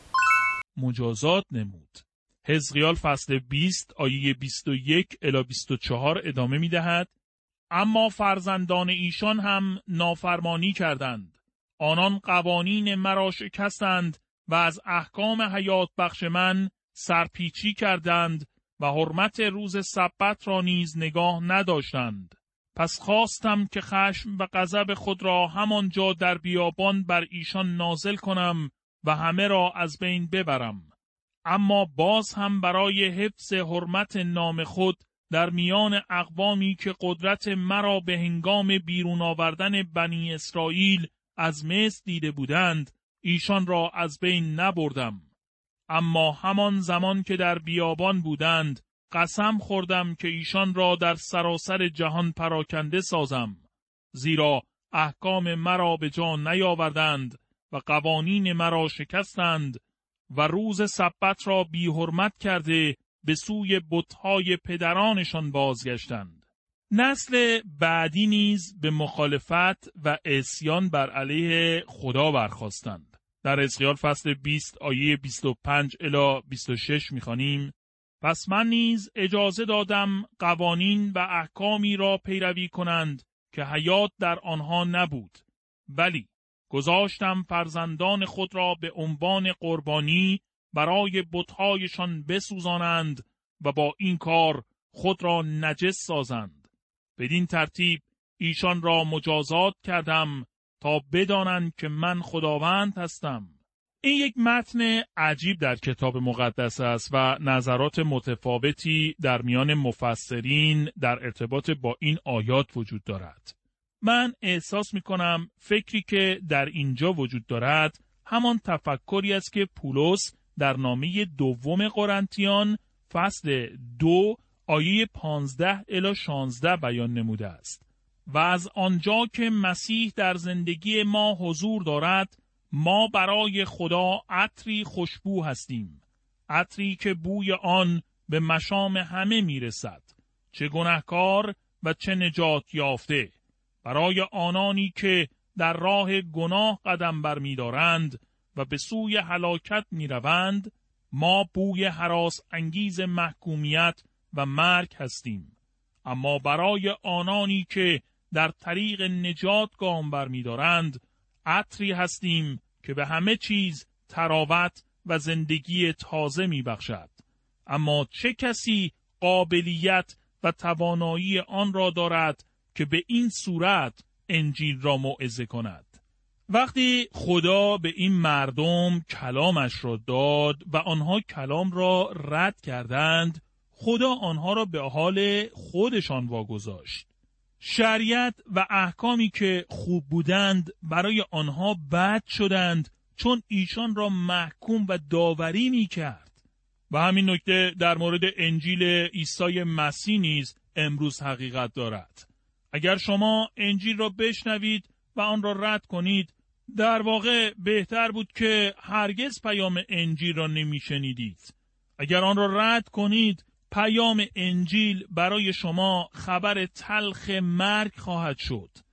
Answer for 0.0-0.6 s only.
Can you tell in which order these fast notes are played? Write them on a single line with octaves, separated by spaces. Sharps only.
C6 F#6 E7 E6 C#7